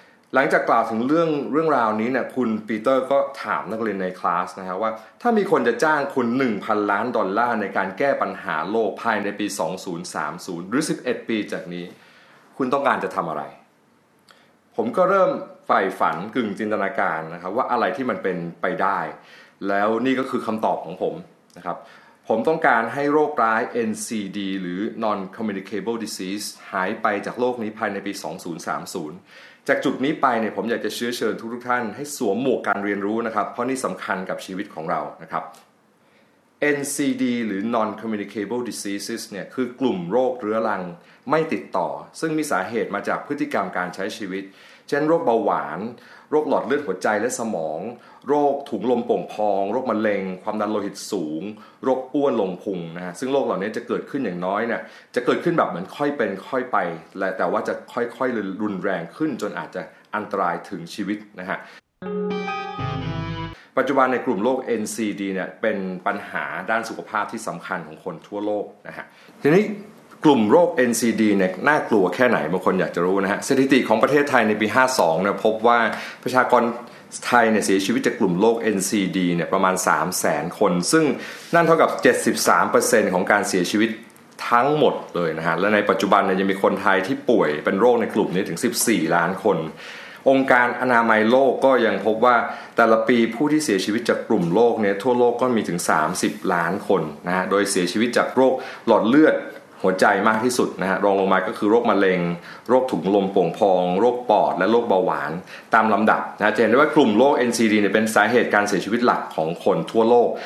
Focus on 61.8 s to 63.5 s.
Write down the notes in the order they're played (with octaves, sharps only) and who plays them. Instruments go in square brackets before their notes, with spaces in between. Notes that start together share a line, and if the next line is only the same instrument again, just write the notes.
[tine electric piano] F#3 G#4
[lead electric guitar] G4
[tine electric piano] G5 G#5 D#6
[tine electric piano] G#1 [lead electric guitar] C3
[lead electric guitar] E3